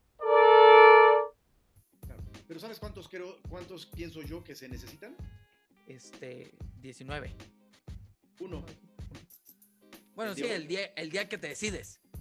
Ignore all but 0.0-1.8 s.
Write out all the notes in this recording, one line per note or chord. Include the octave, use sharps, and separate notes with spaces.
A4 A#4 D5